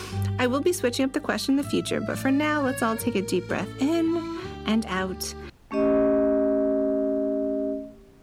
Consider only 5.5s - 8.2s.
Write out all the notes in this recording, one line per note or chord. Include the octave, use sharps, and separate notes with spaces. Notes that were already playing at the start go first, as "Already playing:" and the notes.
A3 C#4 G4 D#5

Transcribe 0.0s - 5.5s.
I will be switching up the question in the future, but for now, let's all take a deep breath in and out